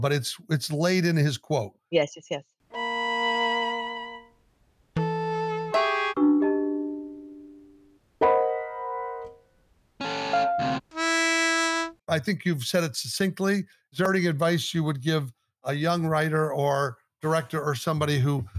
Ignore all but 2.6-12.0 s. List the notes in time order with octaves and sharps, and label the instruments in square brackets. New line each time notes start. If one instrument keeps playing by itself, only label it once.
[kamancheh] A#3 B5
[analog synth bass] E3 [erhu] A4
[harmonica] G4 G#4 C#6 [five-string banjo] E5
[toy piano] C#4 D4 F#4 B4 C#6 E6
G4 D#5 A5
[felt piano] A#4 C5 D#5 F#5 B5
[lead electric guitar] C#4 A4
[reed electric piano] F5
[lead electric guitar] D2 C3
[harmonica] E4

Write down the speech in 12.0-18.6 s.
I think you've said it succinctly. Is there any advice you would give a young writer or director or somebody who